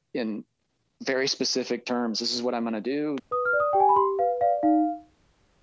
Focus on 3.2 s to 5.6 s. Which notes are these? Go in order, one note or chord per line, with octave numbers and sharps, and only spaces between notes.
B4 D#6
F6
D5
D#6
G4 G5
G#5
B5
G4 C6
B4 F5
D5 F5
D#4 F5